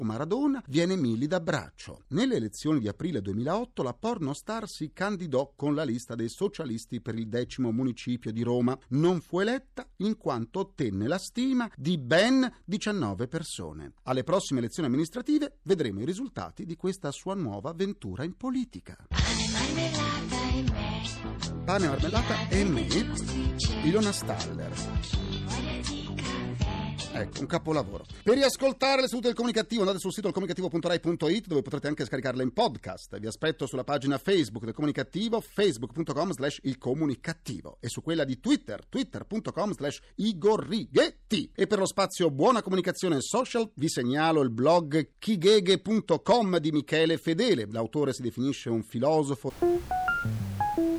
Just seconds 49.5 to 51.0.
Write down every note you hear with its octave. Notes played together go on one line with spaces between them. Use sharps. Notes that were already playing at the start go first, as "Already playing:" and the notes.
F4
C2
F#5
F6
A2
G2
G#5
E4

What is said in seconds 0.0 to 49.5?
Maradona viene Mili d'Abbraccio. Nelle elezioni di aprile 2008 la pornostar si candidò con la lista dei socialisti per il decimo municipio di Roma. Non fu eletta in quanto ottenne la stima di ben 19 persone. Alle prossime elezioni amministrative vedremo i risultati di questa sua nuova avventura in politica. Pane, marmellata e me, Ilona Staller. Ecco, un capolavoro. Per riascoltare le sedute del comunicativo andate sul sito comunicativo.rai.it dove potrete anche scaricarle in podcast. Vi aspetto sulla pagina Facebook del comunicativo facebook.com slash il comunicativo e su quella di Twitter twitter.com slash igorrighe T. E per lo spazio Buona Comunicazione Social vi segnalo il blog chigheghe.com di Michele Fedele. L'autore si definisce un filosofo